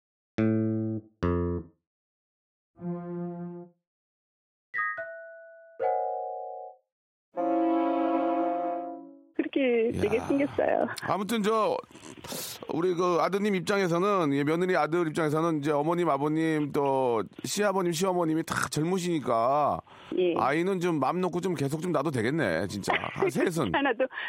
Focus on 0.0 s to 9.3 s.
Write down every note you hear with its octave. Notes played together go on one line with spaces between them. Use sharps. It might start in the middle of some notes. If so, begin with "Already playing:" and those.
A2
F2
F3
D#6 G#6 A#6 B6
E5 F#6
A#4 C5 C#5 D#5 F#5 G#5
F3 C#4 E4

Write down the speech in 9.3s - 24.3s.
그렇게 되게 야. 생겼어요. 아무튼 저 우리 그 아드님 입장에서는 예, 며느리 아들 입장에서는 이제 어머님 아버님 또 시아버님 시어머님이 다 젊으시니까 예. 아이는 좀 마음 놓고 좀 계속 좀 놔도 되겠네 진짜 한 셋은 하나도